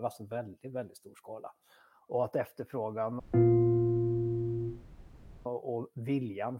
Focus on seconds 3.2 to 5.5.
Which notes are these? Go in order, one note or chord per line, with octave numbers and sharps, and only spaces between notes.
A#2 B3 F4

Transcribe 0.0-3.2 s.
alltså väldigt, väldigt stor skala. Och att efterfrågan